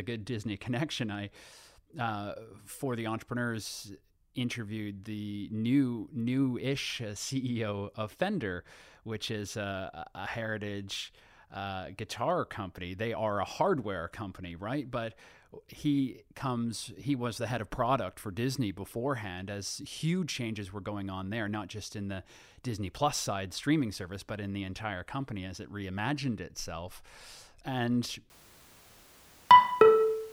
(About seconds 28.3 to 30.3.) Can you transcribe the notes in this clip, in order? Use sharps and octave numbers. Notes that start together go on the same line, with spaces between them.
B5
A4